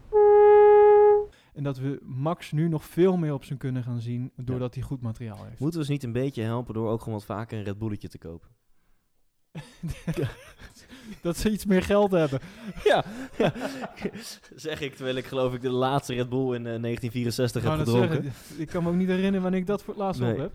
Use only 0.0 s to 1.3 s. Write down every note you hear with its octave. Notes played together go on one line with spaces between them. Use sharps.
G#4